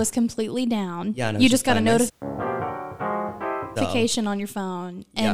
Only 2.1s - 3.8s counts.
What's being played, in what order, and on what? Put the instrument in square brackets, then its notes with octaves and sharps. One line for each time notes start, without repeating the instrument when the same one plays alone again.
[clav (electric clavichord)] C#2 A2
B2 F3 A#3 G4 C5 D5
D3 F#3 A#4 F#5 G5
F3 G#3 F#4 A#4
E4 G4 A4 C5 D#5 E5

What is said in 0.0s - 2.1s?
was completely down. Yeah, you just just got a by myself.